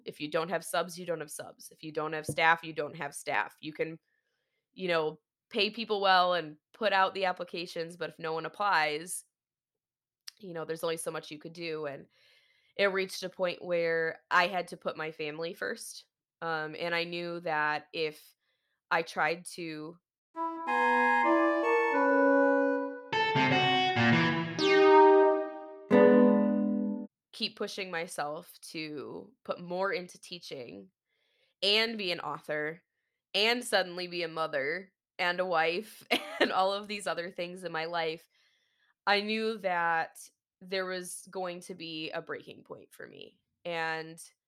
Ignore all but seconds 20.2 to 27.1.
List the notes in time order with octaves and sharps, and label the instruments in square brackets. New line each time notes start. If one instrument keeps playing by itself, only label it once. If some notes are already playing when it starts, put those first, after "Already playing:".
[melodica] E4
[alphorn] B3 [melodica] G#5 A#5 C6
[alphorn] E4 [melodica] D5
[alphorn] A#4 [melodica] A5 C#6
[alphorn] C#4 [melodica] B4
[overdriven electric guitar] A4
C3
F#4
A#2
E3
[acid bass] D#4 [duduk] G4
[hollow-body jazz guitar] G#3 B3 D4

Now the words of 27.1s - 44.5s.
keep pushing myself to put more into teaching and be an author and suddenly be a mother and a wife and all of these other things in my life, I knew that there was going to be a breaking point for me. And